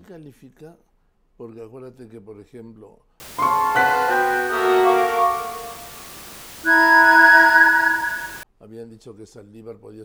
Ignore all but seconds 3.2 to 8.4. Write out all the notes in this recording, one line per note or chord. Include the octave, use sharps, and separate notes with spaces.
G#4 F5 A5 C6 C#6
B4 C5 F#5 F#6 B6
B3 F#4 G5
A#3 F#4 A4 A#4 E5 D#6
A4 A#4 F5 C#6 D6
E4 A#5 F#6 G#6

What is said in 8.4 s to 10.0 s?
habían dicho que Saldívar podía